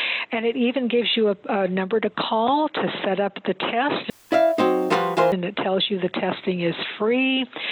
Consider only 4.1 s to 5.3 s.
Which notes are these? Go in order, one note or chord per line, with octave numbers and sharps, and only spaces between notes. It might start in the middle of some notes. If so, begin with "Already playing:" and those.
E4 D5 E5 F5
F#3 C4 D#4
F3 G3 B3 F4 F#4 B4
E3 F4 A#4 C5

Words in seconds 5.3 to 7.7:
and it tells you the testing is free,